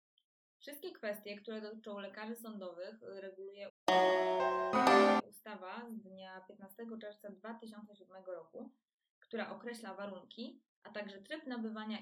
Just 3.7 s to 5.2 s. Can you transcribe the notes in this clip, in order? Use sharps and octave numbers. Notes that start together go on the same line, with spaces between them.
F#3 E5
C5 G5
A3 C4 F#5 B5 D#6
D4 G4 D5 F5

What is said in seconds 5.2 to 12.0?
ustawa z dnia 15 czerwca 2007 roku, która określa warunki, a także tryb nabywania